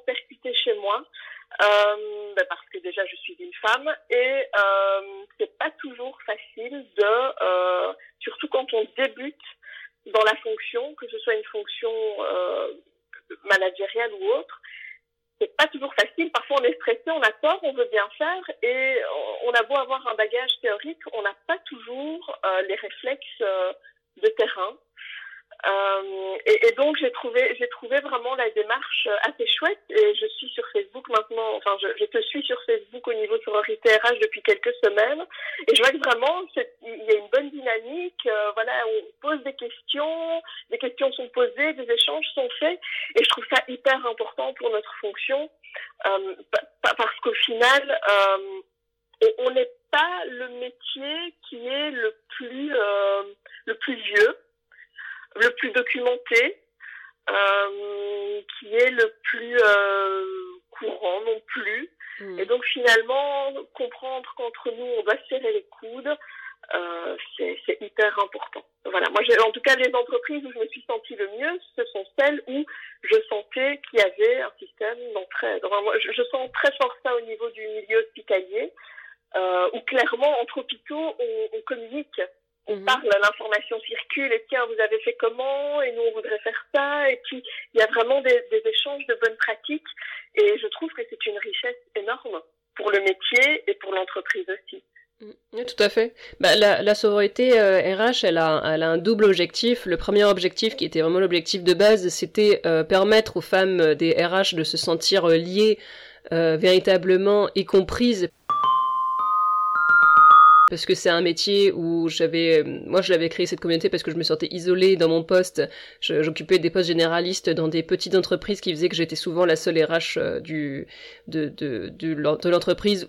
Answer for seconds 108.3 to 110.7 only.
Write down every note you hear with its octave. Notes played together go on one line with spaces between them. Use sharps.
D6
C6
D#6
F6
F6
D#6
D#6
D6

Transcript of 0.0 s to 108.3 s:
percuté chez moi, euh, ben parce que déjà je suis une femme et euh, c'est pas toujours facile de, euh, surtout quand on débute dans la fonction, que ce soit une fonction euh, managériale ou autre, c'est pas toujours facile. Parfois, on est stressé, on a peur, on veut bien faire, et on a beau avoir un bagage théorique, on n'a pas toujours euh, les réflexes euh, de terrain. Euh, et, donc j'ai trouvé j'ai trouvé vraiment la démarche assez chouette. Et je suis sur Facebook maintenant enfin je, je te suis sur Facebook au niveau sororité RH depuis quelques semaines. Et je vois que vraiment il y a une bonne dynamique euh, voilà on pose des questions des questions sont posées des échanges sont faits. Et je trouve ça hyper important pour notre fonction euh, parce qu'au final on n'est pas le métier qui est le plus le plus vieux le plus documenté, euh, qui est le plus euh, courant non plus. Mmh. Et donc finalement, comprendre qu'entre nous, on doit serrer les coudes, euh, c'est hyper important. Voilà, moi, en tout cas, les entreprises où je me suis sentie le mieux, ce sont celles où je sentais qu'il y avait un système d'entraide. Enfin, moi, je, je, sens très fort ça au niveau du milieu hospitalier, euh, où clairement, entre hôpitaux, on, on communique on mmh. parle, l'information circule, et tiens, vous avez fait comment, et nous on voudrait faire ça, et puis il y a vraiment des, des échanges de bonnes pratiques, et je trouve que c'est une richesse énorme pour le métier et pour l'entreprise aussi. Oui, tout à fait. Bah, la, la sororité euh, RH, elle a, elle a un double objectif. Le premier objectif, qui était vraiment l'objectif de base, c'était euh, permettre aux femmes des RH de se sentir euh, liées euh, véritablement y comprise